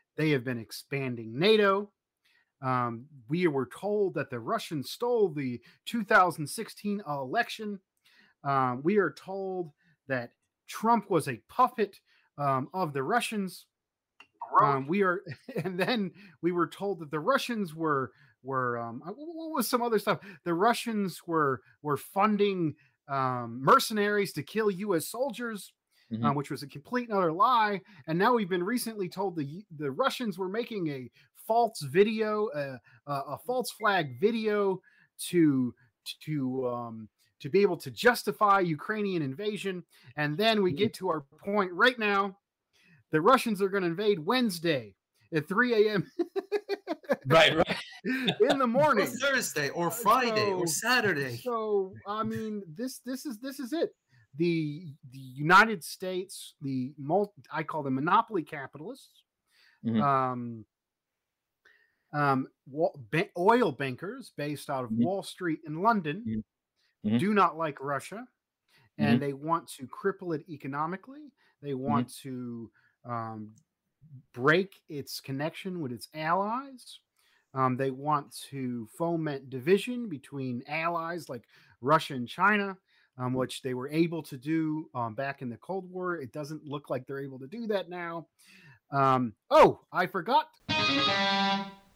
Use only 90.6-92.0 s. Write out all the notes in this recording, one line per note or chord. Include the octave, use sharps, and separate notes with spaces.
D#4
G#4
C#4
G#4
G3